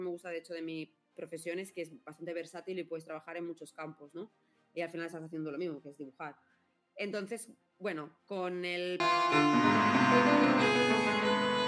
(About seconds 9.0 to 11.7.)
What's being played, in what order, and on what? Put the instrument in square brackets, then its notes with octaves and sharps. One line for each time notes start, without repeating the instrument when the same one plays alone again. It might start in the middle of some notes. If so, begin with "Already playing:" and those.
Already playing: [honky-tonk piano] E3 [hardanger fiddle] F4
[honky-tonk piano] D3 [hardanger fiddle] F4
[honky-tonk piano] B2
G#2
A2
C3
B3
D4
B3
C4
[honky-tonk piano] B3 [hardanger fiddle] G#4
[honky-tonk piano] B3
A3
G#3
[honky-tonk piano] G#3 [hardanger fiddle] B4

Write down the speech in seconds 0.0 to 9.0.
me gusta de hecho de mi profesión es que es bastante versátil y puedes trabajar en muchos campos, ¿no? Y al final estás haciendo lo mismo, que es dibujar. Entonces, bueno, con el